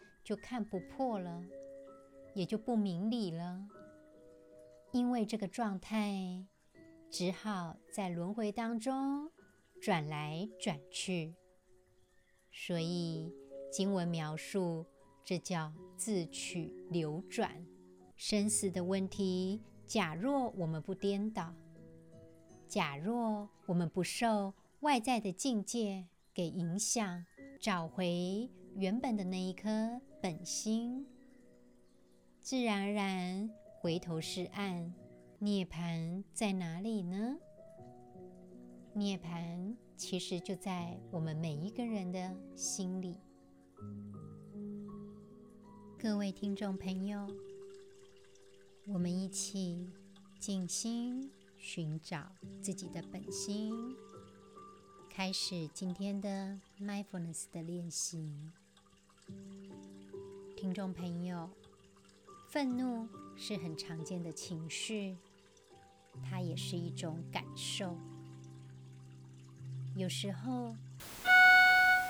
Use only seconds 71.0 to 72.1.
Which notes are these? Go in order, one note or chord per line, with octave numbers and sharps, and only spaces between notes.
F#5